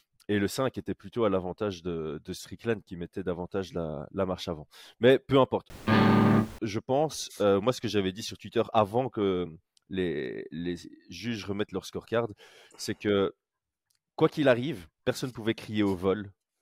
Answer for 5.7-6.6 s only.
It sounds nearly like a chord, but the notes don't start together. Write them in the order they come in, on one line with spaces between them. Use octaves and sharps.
A2 D3 G3